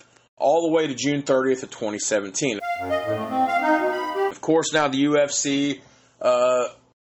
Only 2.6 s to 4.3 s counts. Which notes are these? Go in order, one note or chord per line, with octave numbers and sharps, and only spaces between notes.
F5
F#2
D#5
A2
A3
C4
F5
D#4
B2
B5
G4